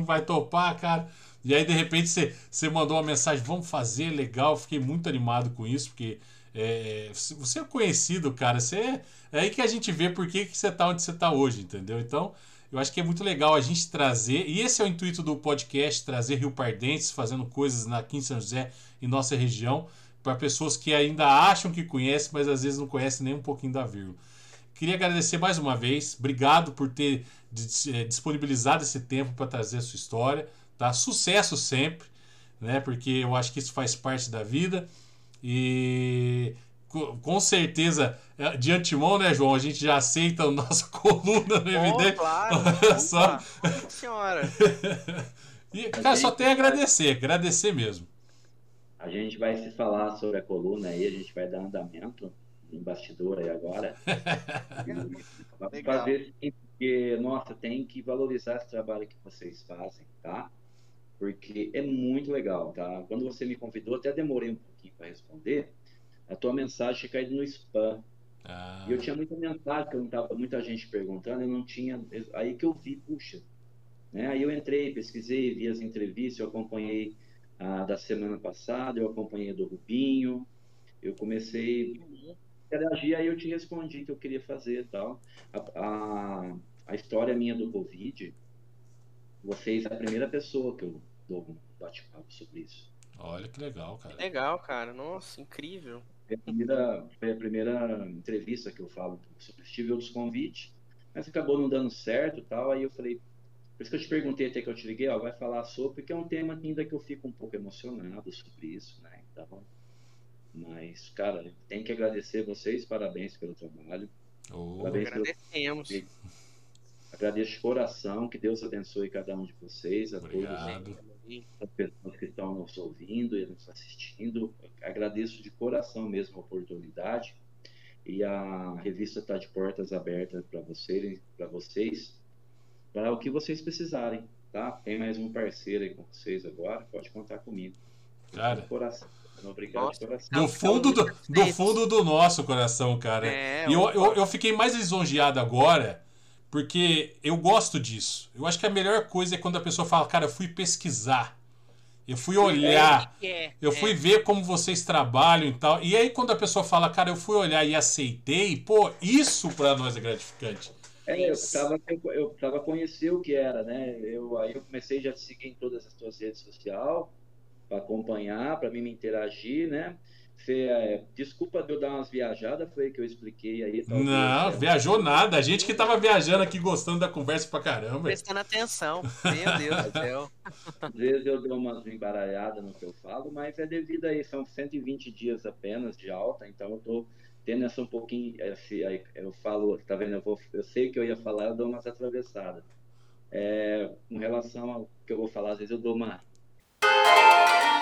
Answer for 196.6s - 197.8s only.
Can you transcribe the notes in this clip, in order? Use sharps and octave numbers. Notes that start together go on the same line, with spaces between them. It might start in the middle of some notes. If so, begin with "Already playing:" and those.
G#4 A4 C5 F#6
F4 A4 D#5 C6
F4 A#4 C5 A5
F4
B4 D5
D4 A#5